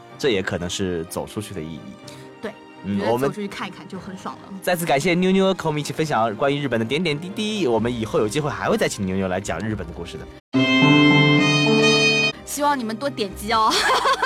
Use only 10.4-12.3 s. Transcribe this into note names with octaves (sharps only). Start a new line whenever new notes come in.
C3 C5
D3
D3
D3 D#5
A3
D#5